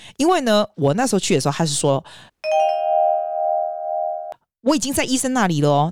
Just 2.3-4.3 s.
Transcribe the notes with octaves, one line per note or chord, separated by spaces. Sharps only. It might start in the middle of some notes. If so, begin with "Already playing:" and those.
D#5
G5
F5
D#5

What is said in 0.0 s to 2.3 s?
因为呢，我那时候去的时候，他是说